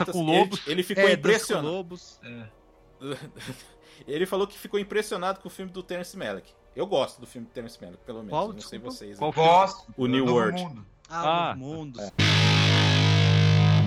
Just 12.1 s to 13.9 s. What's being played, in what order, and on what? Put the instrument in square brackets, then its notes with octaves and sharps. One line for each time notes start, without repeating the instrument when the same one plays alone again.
[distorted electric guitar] G#2 D#3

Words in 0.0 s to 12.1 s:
Dança com ele- lobos. Ele, ficou É, Dança com impressionado. Lobos. ele falou que ficou impressionado com o filme do Terence Malick. Eu gosto do filme do Terence Malick, pelo menos. Qual? Não sei vocês. Qual né? filme? Gosto. O New World. Mundo. Ah, Ah, o mundo, é.